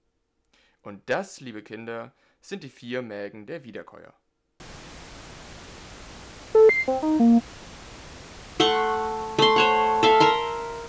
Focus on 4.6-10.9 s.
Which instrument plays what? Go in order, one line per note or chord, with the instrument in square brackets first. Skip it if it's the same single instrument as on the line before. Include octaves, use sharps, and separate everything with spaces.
[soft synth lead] A4
C7
C4
D#4
A#3
[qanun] A3 F#5 C6 C#6
A3 C6
C5 C#5 F#5
A4 E5 F5
A#4 E5 A#5 C6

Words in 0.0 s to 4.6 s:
Und das, liebe Kinder, sind die vier Mägen der Wiederkäuer.